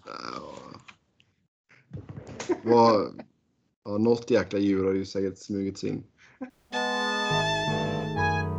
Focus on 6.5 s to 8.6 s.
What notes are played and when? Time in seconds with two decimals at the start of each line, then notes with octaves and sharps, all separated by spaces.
6.73 G#3 B3 A5
7.30 G#1 E5
7.67 G#1 G2 D3 A3 G#4
8.16 F#2 G#5 B5 D#6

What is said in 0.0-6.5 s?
Ja. Ja, något jäkla djur har ju säkert smugit sig in.